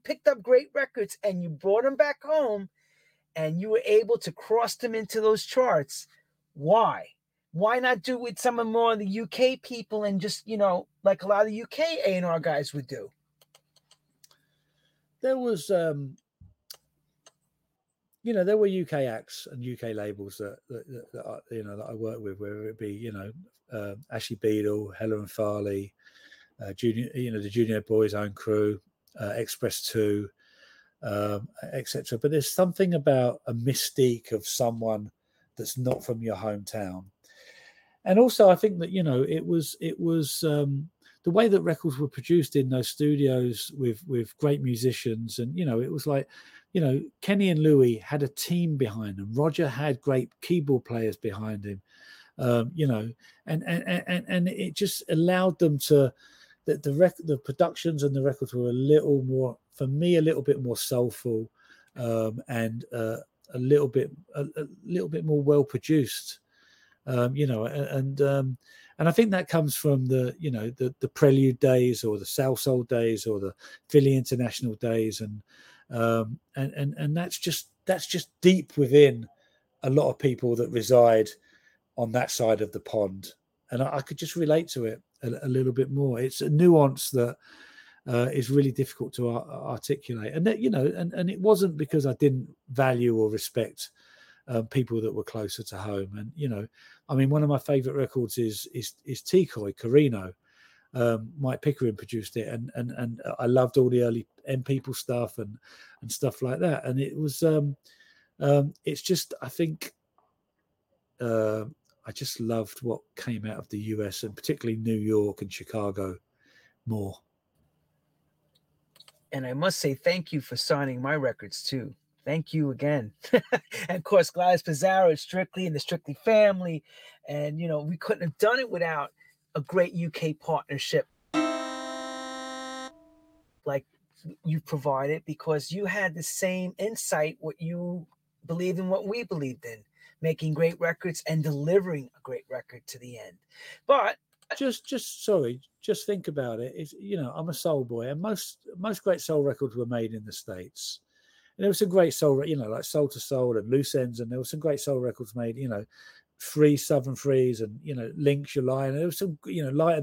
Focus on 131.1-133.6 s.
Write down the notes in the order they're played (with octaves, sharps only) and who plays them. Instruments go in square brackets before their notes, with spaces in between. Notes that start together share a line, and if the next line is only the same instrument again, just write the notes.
[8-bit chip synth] C4 A#6 [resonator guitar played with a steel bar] D#4 E4 E5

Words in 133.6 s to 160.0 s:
like you provided because you had the same insight, what you believed in, what we believed in, making great records and delivering a great record to the end. But just just sorry just think about it. It's you know i'm a soul boy and most most great soul records were made in the states. And there was some great soul you know like Soul II Soul and loose ends and there were some great soul records made you know Freeez Southern Freeez and you know Linx your line and there was some you know light of